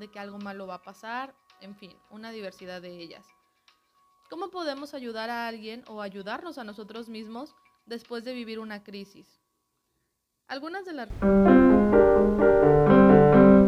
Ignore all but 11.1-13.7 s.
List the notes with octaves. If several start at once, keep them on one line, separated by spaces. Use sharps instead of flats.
G3
C4 F4
G#3
D4 G4 A#4
G#3
D4 G4 A#4
D3
G3 C4
D3
G3 C4